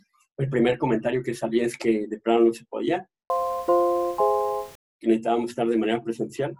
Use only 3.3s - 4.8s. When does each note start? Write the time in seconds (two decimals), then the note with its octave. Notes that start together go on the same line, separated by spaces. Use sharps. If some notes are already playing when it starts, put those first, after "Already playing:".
Already playing: C5 F5 C6
3.68 F4 C5 F5 C6
4.18 G#4 C5 E5 G#5 C6